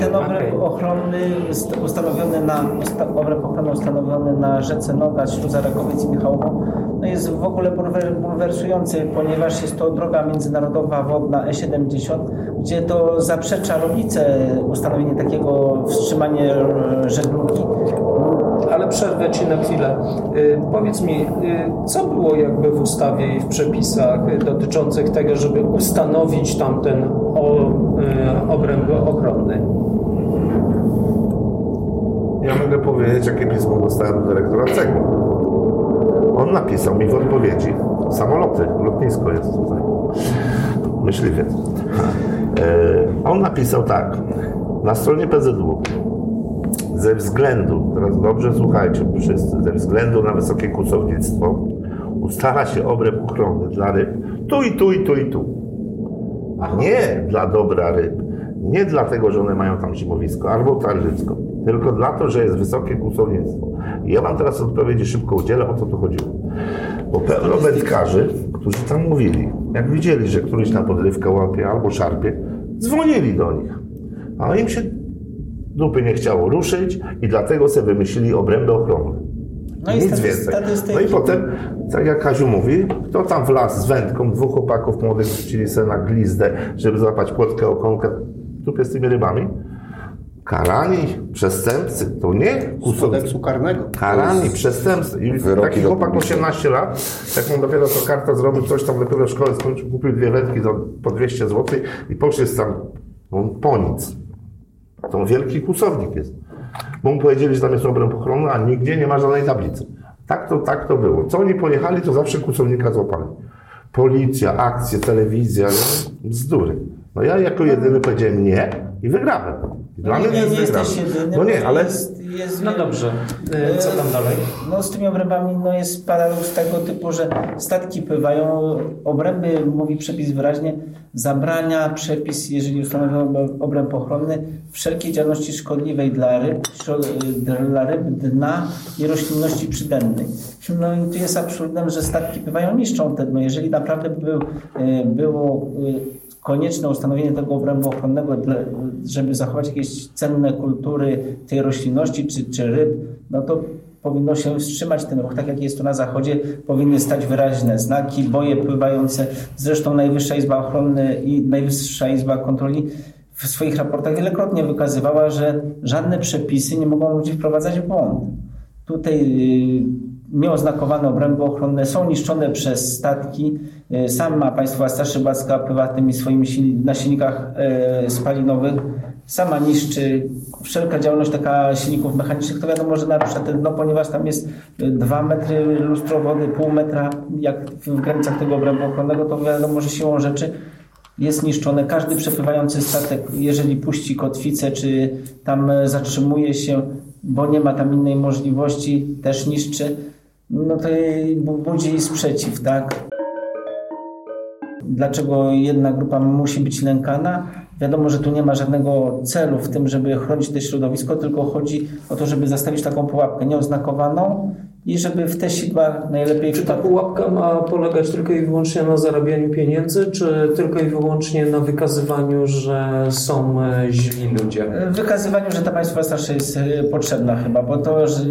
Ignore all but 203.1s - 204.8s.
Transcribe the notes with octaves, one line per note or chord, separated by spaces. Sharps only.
C#5
E4 D5
C#5
D5
A4 C#5
D#5
E4
A4 C#5
D4